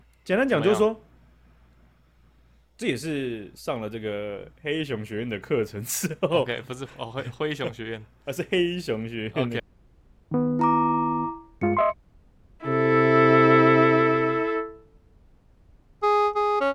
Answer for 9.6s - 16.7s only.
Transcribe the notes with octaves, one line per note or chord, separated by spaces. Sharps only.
D#3 B3
E4 A#5 D6
G2 G#3 F4 C#7
D#5 E5 C6
C3 E4 A4
G#4
G#4
C#4